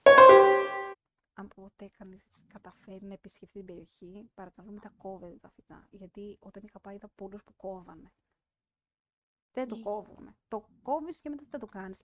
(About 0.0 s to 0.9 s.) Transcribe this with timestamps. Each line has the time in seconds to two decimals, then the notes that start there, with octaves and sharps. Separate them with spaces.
0.06 C#5
0.18 C5
0.29 G4